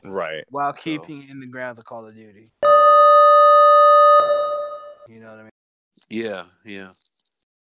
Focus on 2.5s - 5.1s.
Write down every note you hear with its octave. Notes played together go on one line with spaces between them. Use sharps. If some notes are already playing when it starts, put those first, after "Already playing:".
D5 D#6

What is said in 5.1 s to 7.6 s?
You know what I mean? Yeah, yeah,